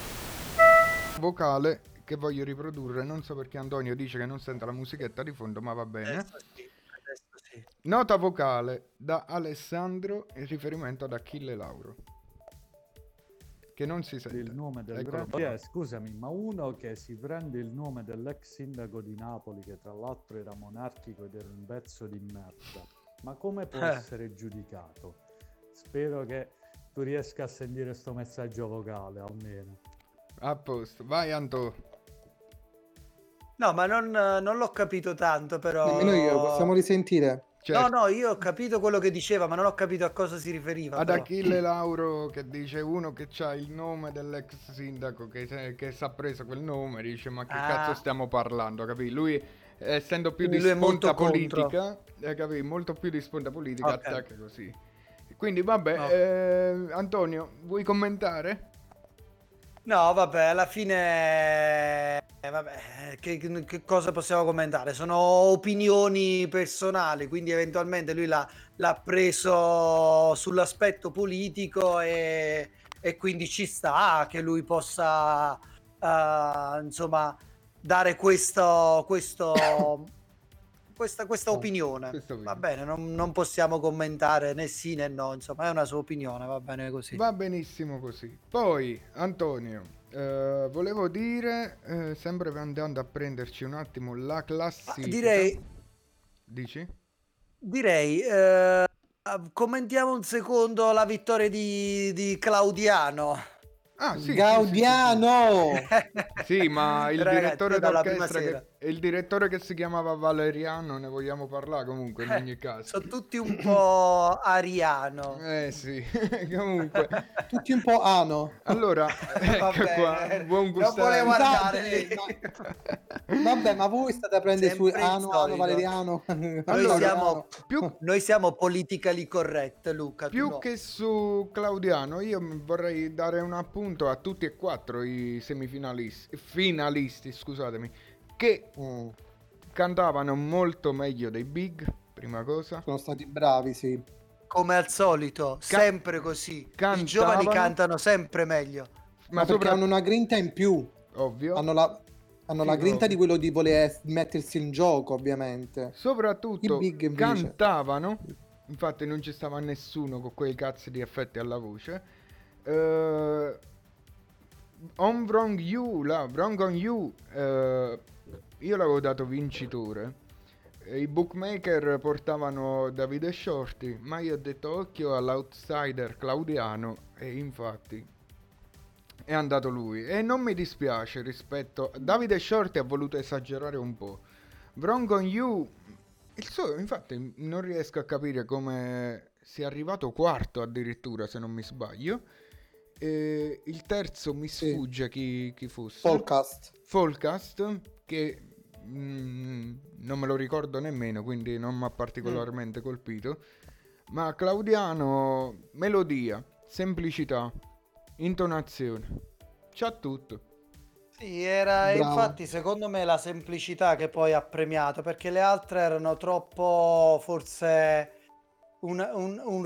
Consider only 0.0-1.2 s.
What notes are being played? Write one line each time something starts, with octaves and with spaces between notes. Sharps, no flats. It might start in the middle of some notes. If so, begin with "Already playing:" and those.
E5